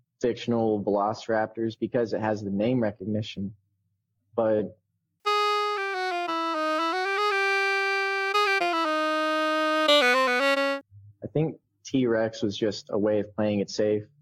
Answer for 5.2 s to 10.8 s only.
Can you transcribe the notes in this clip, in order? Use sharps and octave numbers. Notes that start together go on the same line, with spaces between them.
G#4
G4
F#4
F4
E4
D#4
E4
F#4
G4
G#4
G4
G#4
G4
F4
E4
D#4
D4
B3
C4
B3
C#4
C#4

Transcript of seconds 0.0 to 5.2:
fictional velociraptors because it has the name recognition but